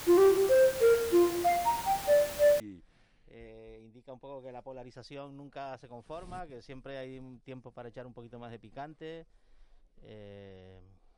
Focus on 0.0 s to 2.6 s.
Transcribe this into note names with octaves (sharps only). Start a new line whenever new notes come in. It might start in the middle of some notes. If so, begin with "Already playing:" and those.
F4
G4
C5
A#4
F4
F5
A#5
G5
D5
D5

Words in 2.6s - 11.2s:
Eh, indica un poco que la polarización nunca se conforma, que siempre hay un tiempo para echar un poquito más de picante. Eh,